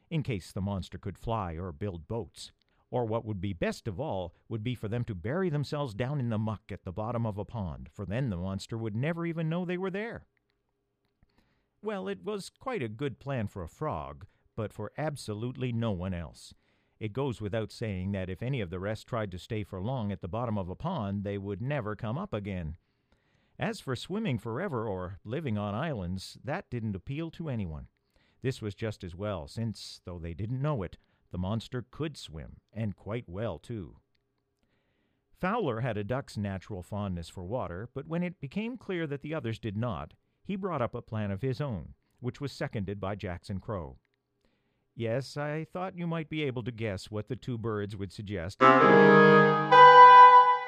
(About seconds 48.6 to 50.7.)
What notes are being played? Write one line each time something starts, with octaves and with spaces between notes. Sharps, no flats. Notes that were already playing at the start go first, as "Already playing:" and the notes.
C3 B3 C#4 E4
D3 D#3 G3 G#4
B4 G5 G#5 B5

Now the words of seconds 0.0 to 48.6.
in case the monster could fly or build boats. Or what would be best of all would be for them to bury themselves down in the muck at the bottom of a pond, for then the monster would never even know they were there. Well, it was quite a good plan for a frog, but for absolutely no one else. It goes without saying that if any of the rest tried to stay for long at the bottom of a pond, they would never come up again. As for swimming forever or living on islands, that didn't appeal to anyone. This was just as well, since, though they didn't know it, the monster could swim, and quite well, too. Fowler had a duck's natural fondness for water, but when it became clear that the others did not, he brought up a plan of his own, which was seconded by Jackson Crow. Yes, I thought you might be able to guess what the two birds would suggest,